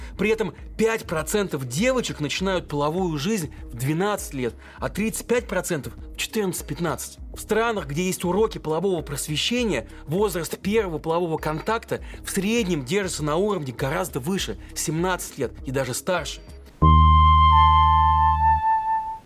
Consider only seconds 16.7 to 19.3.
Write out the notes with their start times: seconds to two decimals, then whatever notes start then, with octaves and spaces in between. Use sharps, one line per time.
16.82 D#2 C6
17.53 A5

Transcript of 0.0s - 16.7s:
При этом 5% девочек начинают половую жизнь в 12 лет, а 35% в 14-15. В странах, где есть уроки полового просвещения, возраст первого полового контакта в среднем держится на уровне гораздо выше– 17 лет и даже старше.